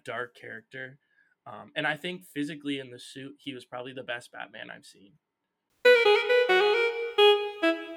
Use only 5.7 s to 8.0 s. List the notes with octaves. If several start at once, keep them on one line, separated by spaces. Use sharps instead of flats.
B4
A#4
G#4
A#4
B4
F#4
G#4
A#4
G#4
E4